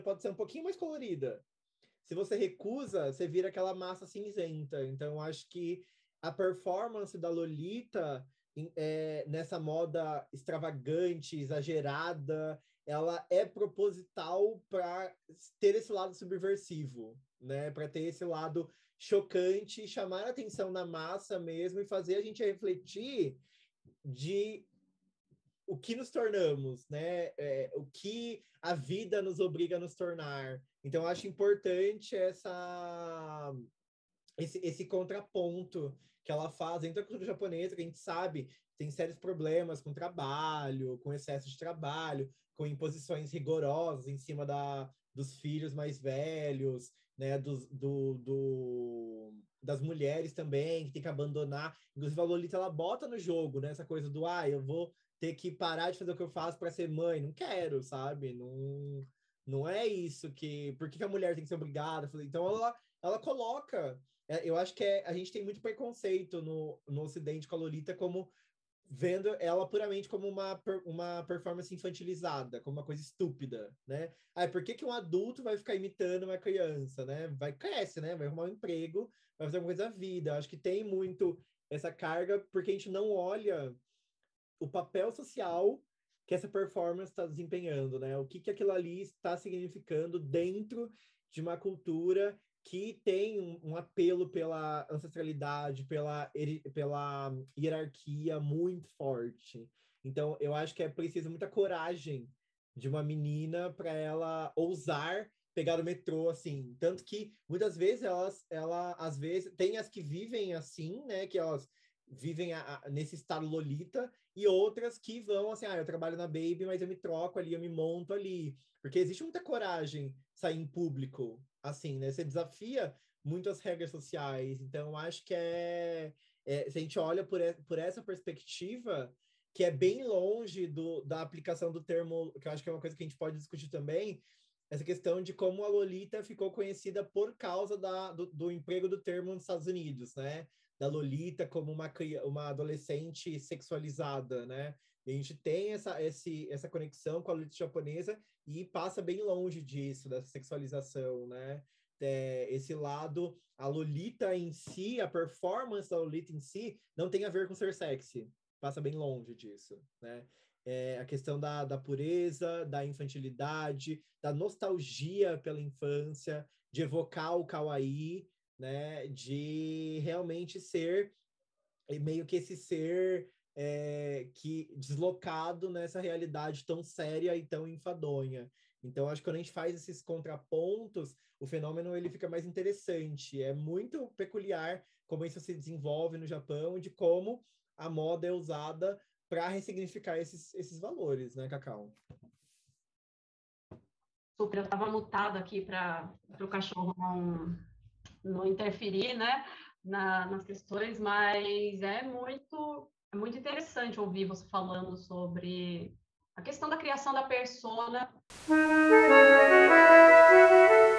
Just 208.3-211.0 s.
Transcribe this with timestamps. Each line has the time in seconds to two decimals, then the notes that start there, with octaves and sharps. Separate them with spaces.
208.48 D#4
208.68 D#4
208.88 A4
209.01 D#5
209.08 C#4 C#5
209.28 C#4
209.38 D#5
209.48 F#4
209.68 E4 B4 E5
209.89 E4
210.09 B4
210.29 F#4
210.49 F#4
210.69 A4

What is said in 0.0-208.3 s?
pode ser um pouquinho mais colorida. Se você recusa, você vira aquela massa cinzenta. Então, acho que a performance da Lolita é, nessa moda extravagante, exagerada, ela é proposital para ter esse lado subversivo, né? Para ter esse lado chocante, chamar a atenção na massa mesmo e fazer a gente refletir de o que nos tornamos, né? É, o que a vida nos obriga a nos tornar. Então, acho importante essa esse, esse contraponto que ela faz dentro da cultura japonesa, que a gente sabe tem sérios problemas com trabalho, com excesso de trabalho, com imposições rigorosas em cima da, dos filhos mais velhos, né, do, do, do, das mulheres também, que tem que abandonar. Inclusive, a Lolita, ela bota no jogo, né, essa coisa do, ah, eu vou ter que parar de fazer o que eu faço para ser mãe. Não quero, sabe? Não, não é isso que... Por que, que a mulher tem que ser obrigada? Então, ela, ela coloca é, eu acho que é, a gente tem muito preconceito no, no Ocidente com a Lolita como vendo ela puramente como uma, uma performance infantilizada, como uma coisa estúpida, né? Ah, por que, que um adulto vai ficar imitando uma criança, né? Vai, cresce, né? Vai arrumar um emprego, vai fazer alguma coisa da vida. Acho que tem muito essa carga porque a gente não olha o papel social que essa performance está desempenhando, né? O que, que aquilo ali está significando dentro de uma cultura que tem um, um, apelo pela ancestralidade, pela, pela hierarquia muito forte. Então, eu acho que é preciso muita coragem de uma menina para ela ousar pegar o metrô assim, tanto que muitas vezes elas, ela às vezes tem as que vivem assim, né, que elas vivem a, a, nesse estado lolita e outras que vão assim, ah, eu trabalho na Baby, mas eu me troco ali, eu me monto ali, porque existe muita coragem sair em público assim, né? Você desafia muito as regras sociais. Então, acho que é, é se a gente olha por, por essa perspectiva, que é bem longe do, da aplicação do termo, que eu acho que é uma coisa que a gente pode discutir também, essa questão de como a Lolita ficou conhecida por causa da, do, do emprego do termo nos Estados Unidos, né? Da Lolita como uma, uma adolescente sexualizada, né? E a gente tem essa, esse, essa conexão com a Lolita japonesa e passa bem longe disso, dessa sexualização, né? É, esse lado, a Lolita em si, a performance da Lolita em si, não tem a ver com ser sexy. Passa bem longe disso, né? É, a questão da, da pureza, da infantilidade, da nostalgia pela infância, de evocar o kawaii, né? De realmente ser meio que esse ser é, que deslocado nessa realidade tão séria e tão enfadonha. Então, acho que quando a gente faz esses contrapontos, o fenômeno ele fica mais interessante. É muito peculiar como isso se desenvolve no Japão e de como a moda é usada para ressignificar esses, esses valores, né, Cacau? Super, eu estava mutado aqui para o cachorro não, não interferir, né, na, nas questões, mas é muito é muito interessante ouvir você falando sobre a questão da criação da persona